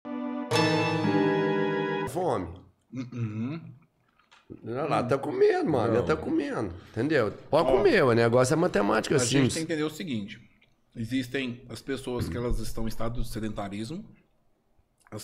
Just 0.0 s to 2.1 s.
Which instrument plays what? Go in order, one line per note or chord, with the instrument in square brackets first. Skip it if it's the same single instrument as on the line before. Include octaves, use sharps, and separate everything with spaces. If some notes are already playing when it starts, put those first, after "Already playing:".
[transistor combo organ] B3 D4
[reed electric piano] A2 [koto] D#3 E3 A5 [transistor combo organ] D#4 A4 B4
[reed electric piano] G#3 D4 G4 [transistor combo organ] A#4 B4 G#5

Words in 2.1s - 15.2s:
fome? Uhum. Olha lá, tá comendo, mano. Já tá comendo. Entendeu? Pode comer, o negócio é matemática A gente tem simples. que entender o seguinte: existem as pessoas que elas estão em estado de sedentarismo, as